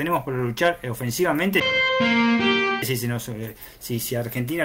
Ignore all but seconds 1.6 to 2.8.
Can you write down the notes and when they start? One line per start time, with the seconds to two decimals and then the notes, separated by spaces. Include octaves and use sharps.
1.61 C5
2.01 A#3
2.40 G4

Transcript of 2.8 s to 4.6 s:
si, se nos, eh, si, si a Argentina